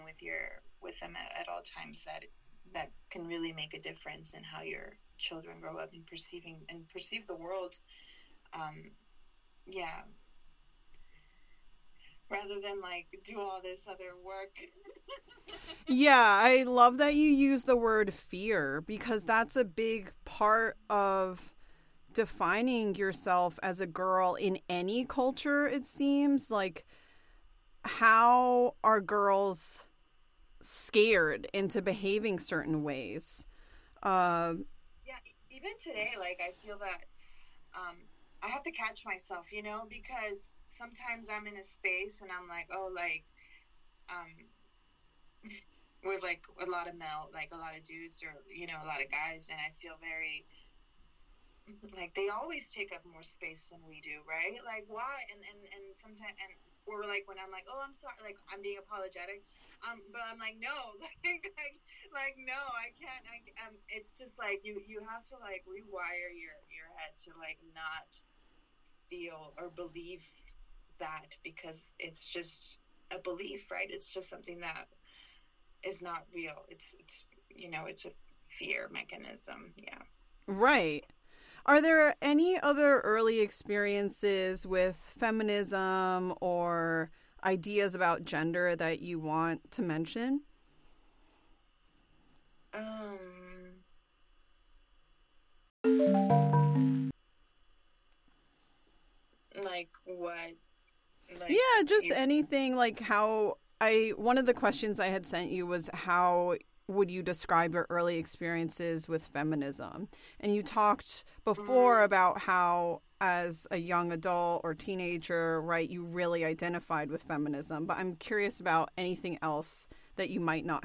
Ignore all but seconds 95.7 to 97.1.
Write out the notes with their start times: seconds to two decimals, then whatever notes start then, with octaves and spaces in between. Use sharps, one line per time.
95.84 C4 A4
95.99 D5
96.06 G3
96.14 G5
96.30 D3 F5
96.53 D3
96.75 C4